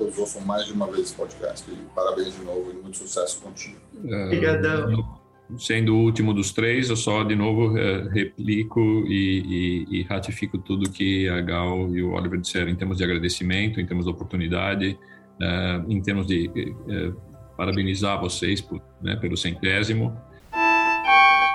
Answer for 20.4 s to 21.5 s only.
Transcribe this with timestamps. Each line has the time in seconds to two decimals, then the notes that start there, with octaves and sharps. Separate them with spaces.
20.55 E4 A5
21.06 G5 C#6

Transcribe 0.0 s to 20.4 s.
todos ouçam mais de uma vez esse podcast. E parabéns de novo e muito sucesso contigo. Obrigadão sendo o último dos três, eu só de novo é, replico e, e, e, ratifico tudo que a Gal e o Oliver disseram em termos de agradecimento, em termos de oportunidade, é, em termos de é, parabenizar vocês por, né, pelo centésimo.